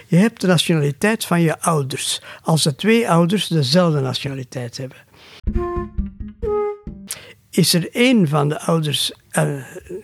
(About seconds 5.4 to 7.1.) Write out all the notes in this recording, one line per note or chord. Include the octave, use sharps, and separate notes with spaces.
G#3
A#3 F4
G#3
G3
G#3
A#3 G#4 A#4
G3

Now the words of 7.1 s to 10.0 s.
Is er één van de ouders een